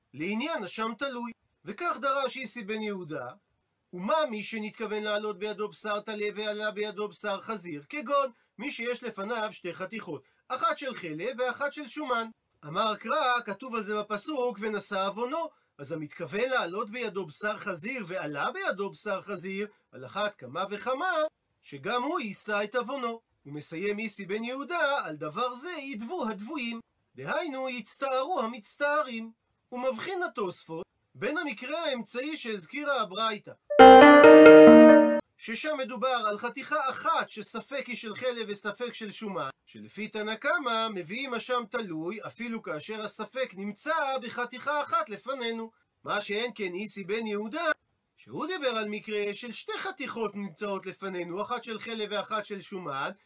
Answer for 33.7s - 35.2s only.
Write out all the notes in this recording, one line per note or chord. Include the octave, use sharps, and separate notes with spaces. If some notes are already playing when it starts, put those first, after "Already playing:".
Already playing: D5
C4 A#4
D4 D5
D#4 A#4
A#4
A#3
D5